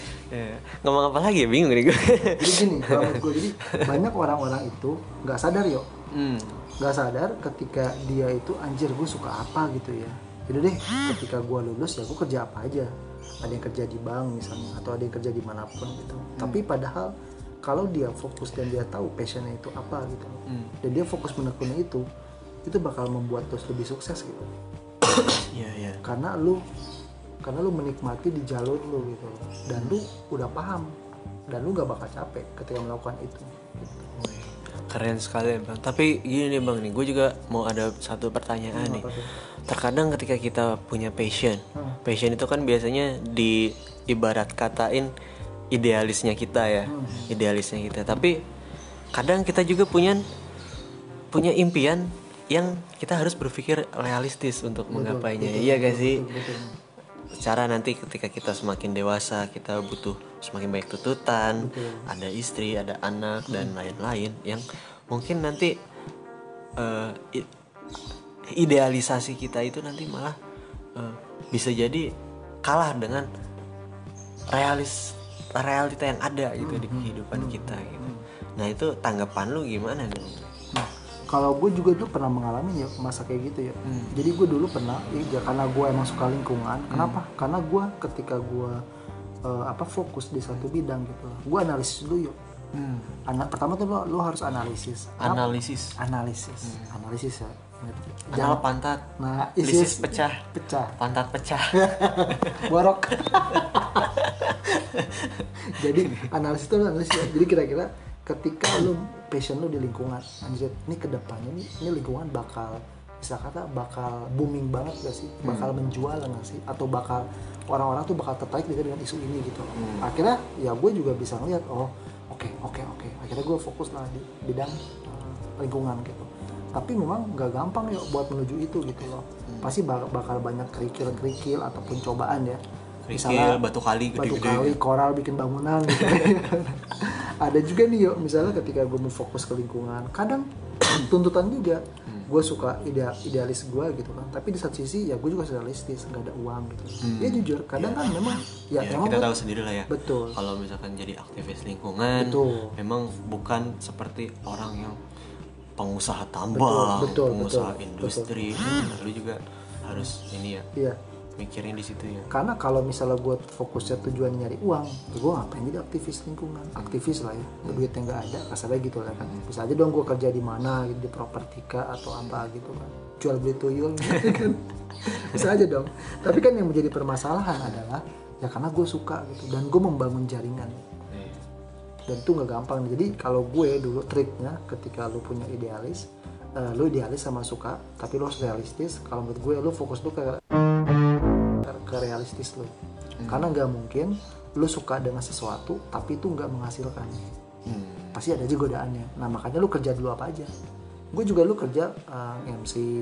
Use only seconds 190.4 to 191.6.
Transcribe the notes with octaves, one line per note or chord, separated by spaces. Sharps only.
D#3
D3
A1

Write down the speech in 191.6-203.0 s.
ke realistis lu. Karena nggak mungkin lu suka dengan sesuatu, tapi itu nggak menghasilkan. Hmm. Pasti ada aja godaannya. Nah makanya lu kerja dulu apa aja. Gue juga lu kerja eh, MC,